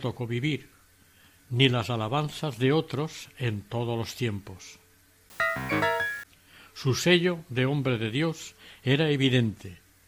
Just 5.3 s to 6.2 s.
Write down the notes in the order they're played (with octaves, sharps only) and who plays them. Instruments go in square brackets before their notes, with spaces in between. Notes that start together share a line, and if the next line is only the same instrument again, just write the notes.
[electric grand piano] E5 D#6 F6 A#6 B6
C2
G#2 D#3 C#5 C#7 D7
A#4 E5 A#5 F6 G#6 A6
G#6